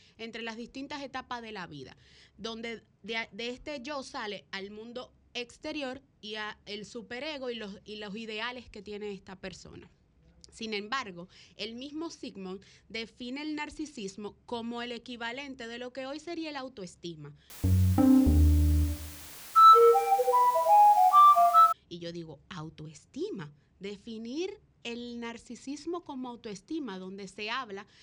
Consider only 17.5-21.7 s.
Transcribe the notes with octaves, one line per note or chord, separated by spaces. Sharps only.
F#2
C4 D4
D#2
E6
A#4
G5
B4
B5
E5
G#5
F#5
D6
F5
E6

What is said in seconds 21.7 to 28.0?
Y yo digo, autoestima, definir el narcisismo como autoestima, donde se habla